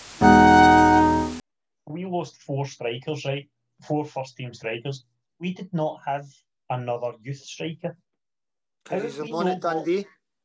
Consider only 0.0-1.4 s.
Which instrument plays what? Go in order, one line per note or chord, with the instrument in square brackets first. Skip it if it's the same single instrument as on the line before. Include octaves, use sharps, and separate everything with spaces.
[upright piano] E1 [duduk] D#4 [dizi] F#5